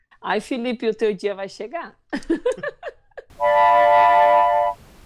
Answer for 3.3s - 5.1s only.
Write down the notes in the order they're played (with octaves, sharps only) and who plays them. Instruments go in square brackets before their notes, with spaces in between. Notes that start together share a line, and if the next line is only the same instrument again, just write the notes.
[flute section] D5 F5 A5 B5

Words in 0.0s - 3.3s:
Ai, Felipe, o teu dia vai chegar.